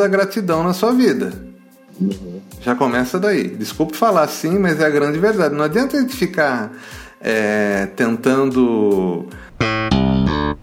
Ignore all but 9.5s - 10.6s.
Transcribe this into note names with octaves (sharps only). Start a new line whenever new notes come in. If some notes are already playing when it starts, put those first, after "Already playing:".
A2
C2
D2